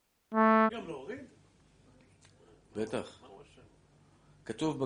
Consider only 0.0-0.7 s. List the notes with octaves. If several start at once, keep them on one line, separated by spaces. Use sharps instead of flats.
A3